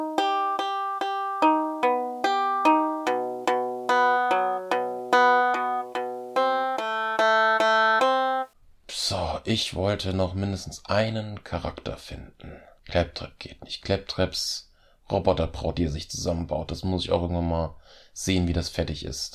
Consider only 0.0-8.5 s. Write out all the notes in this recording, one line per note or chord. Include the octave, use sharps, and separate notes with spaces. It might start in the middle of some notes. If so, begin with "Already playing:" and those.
Already playing: D#4
G4
G4
G4
D#4
B3
G4
D#4
B2
B2
B3
F#3
B2
B3
B2
B2
C4
A3
A3
A3
C4